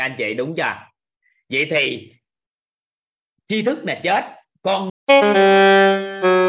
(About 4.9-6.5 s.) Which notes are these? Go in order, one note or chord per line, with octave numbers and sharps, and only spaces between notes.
C#4
G#3
G3
F#3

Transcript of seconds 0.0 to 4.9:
anh chị, đúng chưa? Vậy thì, tri thức là chết, con